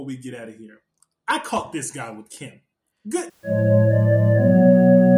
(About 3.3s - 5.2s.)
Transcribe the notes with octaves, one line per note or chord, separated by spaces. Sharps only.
A2 F3 G#3 C#5
D5
B2 F#3 B3 C#5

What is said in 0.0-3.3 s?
we get out of here. I caught this guy with Kim. Good